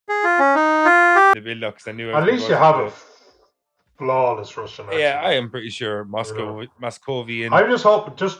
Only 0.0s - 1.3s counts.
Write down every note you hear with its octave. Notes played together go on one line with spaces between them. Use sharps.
G#4
F4
C#4
D#4
F4
G4